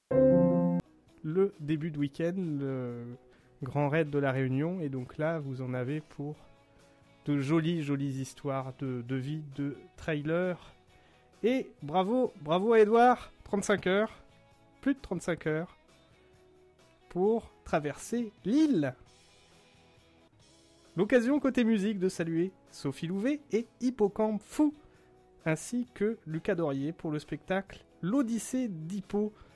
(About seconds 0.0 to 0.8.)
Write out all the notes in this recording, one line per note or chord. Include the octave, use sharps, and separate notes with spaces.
D2 C4 C5
F3
F3